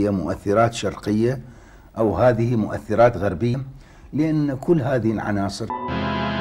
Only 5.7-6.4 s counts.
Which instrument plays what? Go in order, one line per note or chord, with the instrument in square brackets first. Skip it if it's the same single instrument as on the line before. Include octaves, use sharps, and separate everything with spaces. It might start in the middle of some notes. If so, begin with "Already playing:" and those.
Already playing: [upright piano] A5 B5
[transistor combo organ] E2 C3 F3 G#3